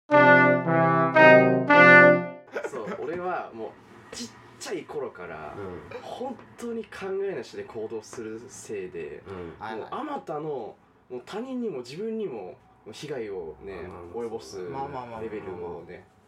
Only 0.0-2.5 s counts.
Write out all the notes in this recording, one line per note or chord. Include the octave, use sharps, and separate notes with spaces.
C3 F3 D4
C3 E3
C3 D#3 F#3 D#4
C3 F3 D4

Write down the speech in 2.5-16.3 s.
そう俺はもうちっちゃい頃から、う本当に考えなしで行動するせいで、ん。うんもうあまたのもう他人にも自分にも被害をね、まあまあ及ぼすまあまあまあレベルをね、